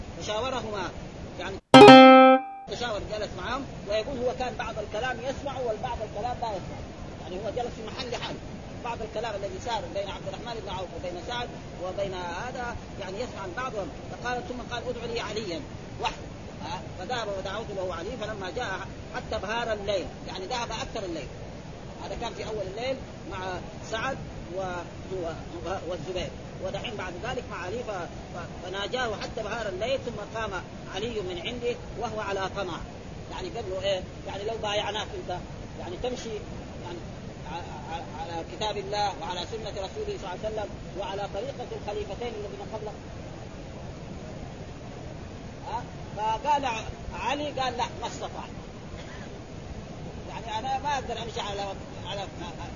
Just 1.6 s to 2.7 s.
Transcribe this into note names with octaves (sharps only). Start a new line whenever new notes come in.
C4
G#4
C4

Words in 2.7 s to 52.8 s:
تشاور جلس معهم ويقول هو كان بعض الكلام يسمع والبعض الكلام لا يسمع. يعني هو جلس في محل حال. بعض الكلام الذي سار بين عبد الرحمن بن عوف وبين سعد وبين هذا يعني يسمع عن بعضهم. فقال ثم قال ادعو لي عليا. وحده فذهب ودعوت له علي فلما جاء حتى بهار الليل يعني ذهب أكثر الليل. هذا كان في أول الليل مع سعد والزبير. ودحين بعد ذلك مع علي فناجاه حتى بهار الليل ثم قام علي من عنده وهو على طمع يعني قال له إيه؟ يعني لو بايعناك أنت يعني تمشي على كتاب الله وعلى سنة رسوله صلى الله عليه وسلم وعلى طريقة الخليفتين الذين قبلك ها؟ فقال علي قال لا ما استطعت يعني أنا ما أقدر أمشي على على